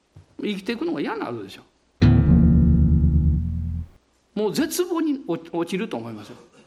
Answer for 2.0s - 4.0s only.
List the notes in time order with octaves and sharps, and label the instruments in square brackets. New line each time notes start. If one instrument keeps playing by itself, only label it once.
[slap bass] D2 C#3 E3 [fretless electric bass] A2 B3
[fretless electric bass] E1 F3 A#3